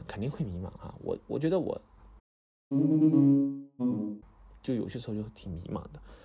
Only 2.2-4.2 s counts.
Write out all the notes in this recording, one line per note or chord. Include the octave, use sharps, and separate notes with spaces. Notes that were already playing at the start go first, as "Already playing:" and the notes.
C#3
D#3
D#3
D#3
C#3
B2
G#2